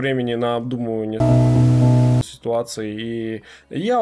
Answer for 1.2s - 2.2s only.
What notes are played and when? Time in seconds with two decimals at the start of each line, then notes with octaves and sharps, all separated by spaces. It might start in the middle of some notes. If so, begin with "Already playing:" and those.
Already playing: B1 E5
1.28 B2
1.55 B1
1.81 B2